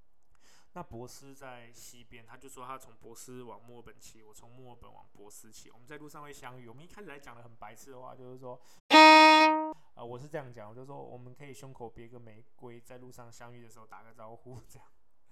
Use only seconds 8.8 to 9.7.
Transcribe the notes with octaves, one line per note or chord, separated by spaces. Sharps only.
D#4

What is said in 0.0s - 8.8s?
那博斯在西边，他就说他从博斯往墨尔本骑，我从墨尔本往博斯骑，我们在路上会相遇。我们一开始来讲的很白痴的话，就是说，